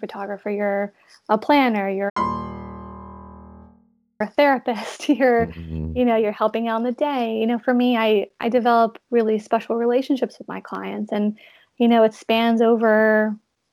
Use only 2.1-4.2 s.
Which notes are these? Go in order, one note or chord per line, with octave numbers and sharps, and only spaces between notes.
D#1 B5 C6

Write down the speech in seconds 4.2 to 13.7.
a therapist, you're, Mhm. you know, you're helping out on the day. You know, for me, I I develop really special relationships with my clients and, you know, it spans over